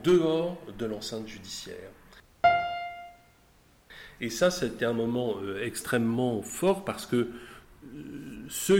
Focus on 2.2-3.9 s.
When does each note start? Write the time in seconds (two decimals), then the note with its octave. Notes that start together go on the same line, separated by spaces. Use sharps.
2.44 F5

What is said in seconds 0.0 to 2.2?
dehors de l'enceinte judiciaire.